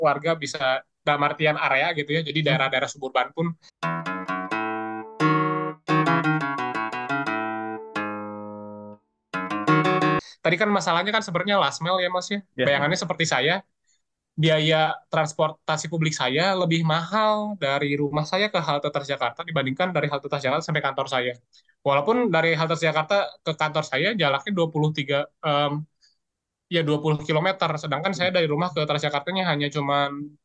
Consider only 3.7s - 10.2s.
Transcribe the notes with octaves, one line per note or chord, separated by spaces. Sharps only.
E2
F#2
F#2
A2
D#3 F#3
D#3 F#3
C#3 E3
D#3
C#3
B2
A2
B2
C#3
A2
G#2
F#2
G#2
D#3 F#3
D#3 F#3
D#3 F#3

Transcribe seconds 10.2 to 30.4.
Tadi kan masalahnya kan sebenarnya last mile ya mas ya, Ya. bayangannya seperti saya, biaya transportasi publik saya lebih mahal dari rumah saya ke halte Transjakarta dibandingkan dari halte Transjakarta sampai kantor saya. Walaupun dari halte Transjakarta ke kantor saya jaraknya 23 em, ya 20 km, sedangkan saya dari rumah ke Transjakartanya hanya cuma